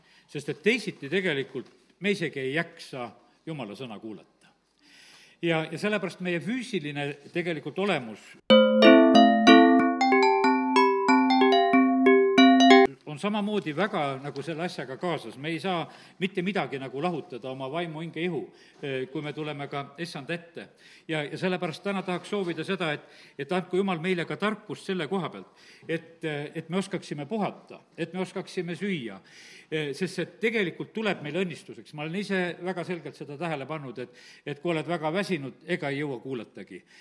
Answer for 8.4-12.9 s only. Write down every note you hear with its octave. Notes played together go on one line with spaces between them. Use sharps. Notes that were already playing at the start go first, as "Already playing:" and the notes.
A3 C5
C4 E4 A4 E5
A3 F5
C4 E4 A4 F5
C4
G5
G4
A5
C4 A5
G4 B5
C4 A5
G5
G4
F5
C4
G4
C4 F5
F5
G4 G5